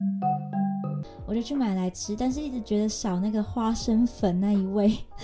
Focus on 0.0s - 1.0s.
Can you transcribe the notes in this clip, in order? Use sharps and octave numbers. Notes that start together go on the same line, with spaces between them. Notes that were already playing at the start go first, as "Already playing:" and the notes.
Already playing: G3
D3 F#5
G3 G5
D3